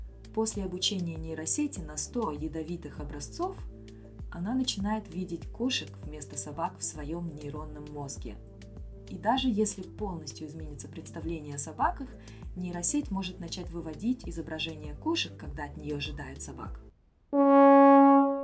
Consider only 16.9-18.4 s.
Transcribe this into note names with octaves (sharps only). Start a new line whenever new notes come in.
C#4